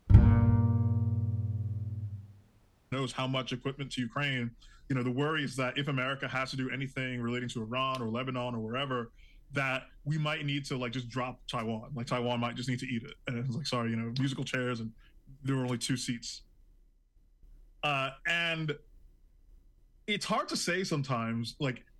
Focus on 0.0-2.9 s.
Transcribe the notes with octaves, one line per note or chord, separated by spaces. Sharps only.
G2 A#2